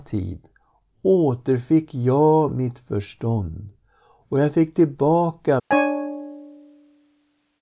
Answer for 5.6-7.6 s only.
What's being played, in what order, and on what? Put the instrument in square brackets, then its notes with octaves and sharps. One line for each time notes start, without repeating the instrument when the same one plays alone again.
[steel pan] D4 C#5 G#5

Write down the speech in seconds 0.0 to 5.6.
tid återfick jag mitt förstånd och jag fick tillbaka